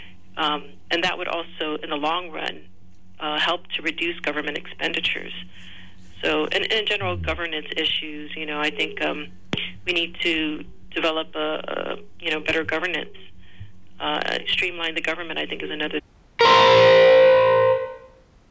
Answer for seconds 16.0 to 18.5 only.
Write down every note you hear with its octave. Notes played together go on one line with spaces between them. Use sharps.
A#4 C5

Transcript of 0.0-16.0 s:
um, and that would also, in the long run, uh, help to reduce government expenditures. So, and, in general governance issues, you know, I think um, we need to develop a, a you know better governance uh, streamline the government, I think, is another